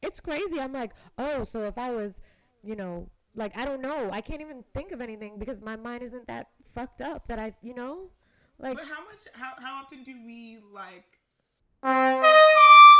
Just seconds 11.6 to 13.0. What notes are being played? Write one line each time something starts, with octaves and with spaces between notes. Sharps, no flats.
C4
D#5
D6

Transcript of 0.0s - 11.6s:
It's crazy. I'm like, oh, so if I was, you know, like I don't know, I can't even think of anything because my mind isn't that fucked up that I, you know, like But how much? How how often do we like?